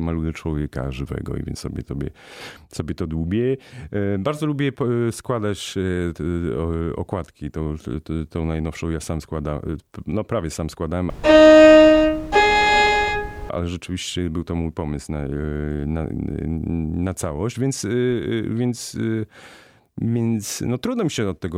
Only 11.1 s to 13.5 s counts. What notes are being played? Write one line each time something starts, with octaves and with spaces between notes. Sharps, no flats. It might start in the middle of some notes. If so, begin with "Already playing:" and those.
D#4
G#4